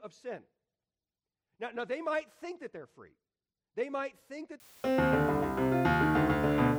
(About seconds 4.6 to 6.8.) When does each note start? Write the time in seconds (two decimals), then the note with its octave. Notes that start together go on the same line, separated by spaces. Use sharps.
4.84 C4
4.98 D#2
5.13 D3
5.28 C2
5.42 C2
5.57 C3
5.72 F4
5.85 D#2
6.01 D#3
6.15 D2
6.29 D2
6.43 D3
6.58 B2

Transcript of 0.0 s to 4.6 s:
of sin. Now, now, they might think that they're free, they might think that